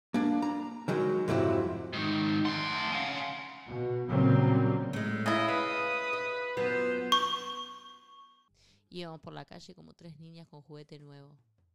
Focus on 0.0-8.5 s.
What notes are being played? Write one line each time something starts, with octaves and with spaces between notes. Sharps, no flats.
A#3 D4
A#5
D#3 F#3 G#3
F2 G#2 C3 F#3 E4
G#2 D#3
A3 F#5 G#5 C6
C#4 F5
B2
A#2 C#3 F#3 G3 A#3 C4
A2 G#3
C#3 E4 D#5
B4 F5 D#6
D#5
F#2 B3 F4 C5
C#6